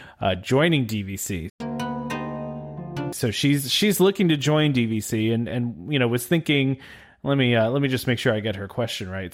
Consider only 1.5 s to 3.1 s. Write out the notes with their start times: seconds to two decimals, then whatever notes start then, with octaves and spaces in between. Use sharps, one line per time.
1.60 D2 A#3 A#4
1.79 B3
2.10 D#4 G4 A4 C5 D#5
2.77 F3
2.97 C#3 D4